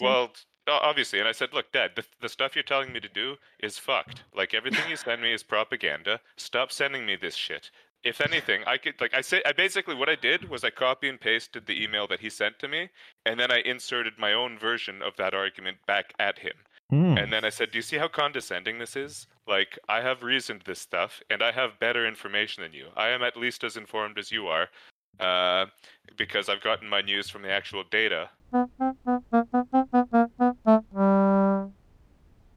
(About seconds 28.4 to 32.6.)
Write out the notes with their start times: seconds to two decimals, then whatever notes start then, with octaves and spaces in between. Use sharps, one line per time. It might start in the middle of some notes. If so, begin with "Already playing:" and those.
28.53 B3
28.81 C4
29.07 B3
29.33 A#3
29.53 B3
29.74 C4
29.94 B3
30.13 A#3
30.40 B3
30.67 A3
30.94 G3